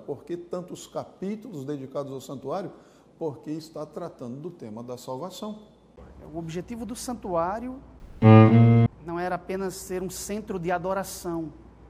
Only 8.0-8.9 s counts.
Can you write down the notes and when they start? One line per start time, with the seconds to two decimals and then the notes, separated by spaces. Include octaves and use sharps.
8.23 A2
8.51 A#2